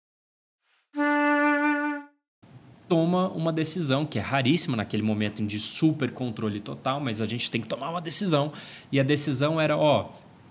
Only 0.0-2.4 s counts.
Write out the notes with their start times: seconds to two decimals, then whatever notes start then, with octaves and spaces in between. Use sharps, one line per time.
0.95 D4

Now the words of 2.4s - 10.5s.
toma uma decisão que é raríssima naquele momento de super controle total, mas a gente tem que tomar uma decisão. E a decisão era, ó,